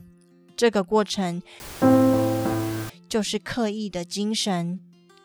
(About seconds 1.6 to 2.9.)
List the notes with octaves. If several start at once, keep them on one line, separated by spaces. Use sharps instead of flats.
A2 C4
A2
A2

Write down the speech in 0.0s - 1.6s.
这个过程